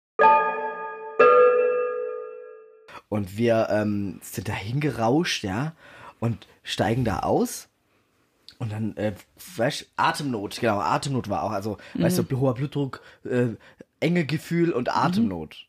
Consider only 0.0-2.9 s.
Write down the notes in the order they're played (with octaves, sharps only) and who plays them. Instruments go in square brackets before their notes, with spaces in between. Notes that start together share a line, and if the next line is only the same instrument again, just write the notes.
[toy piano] A4 D5 A5
A4 B4 D5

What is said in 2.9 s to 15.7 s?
Und wir ähm, sind da hingerauscht, ja, und steigen da aus. Und dann, äh, weißt Atemnot, genau, Atemnot war auch, also, weißt du, hoher Blutdruck, äh, enge Gefühl und Atemnot.